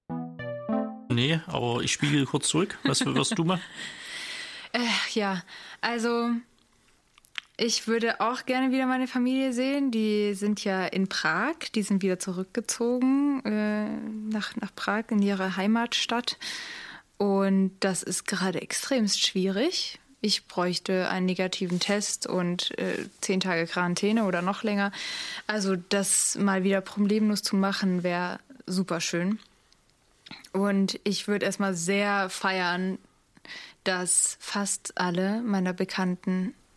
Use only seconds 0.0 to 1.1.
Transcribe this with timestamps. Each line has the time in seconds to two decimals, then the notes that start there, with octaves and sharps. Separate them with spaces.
0.10 E3 B3
0.39 B2 D5
0.69 A3 C4